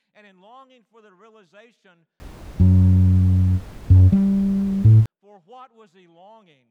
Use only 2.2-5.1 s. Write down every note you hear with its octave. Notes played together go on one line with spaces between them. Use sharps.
F#2
F#2
G3
A2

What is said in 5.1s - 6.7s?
for what was he longing?